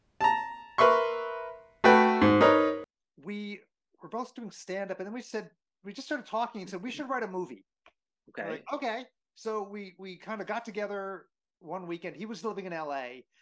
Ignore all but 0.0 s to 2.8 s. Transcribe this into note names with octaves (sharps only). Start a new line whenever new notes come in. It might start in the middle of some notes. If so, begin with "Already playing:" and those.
A5 A#5
A#4 B4 E5 C6 C#6
A3 F#4 A4 B4 G5
G#2
D#4 A#4 B4 C#5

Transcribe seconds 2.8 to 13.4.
we were both doing stand up, and then we said we just started talking and said we should write a movie. Okay. Like, okay. So we we kind of got together one weekend. He was living in L.A.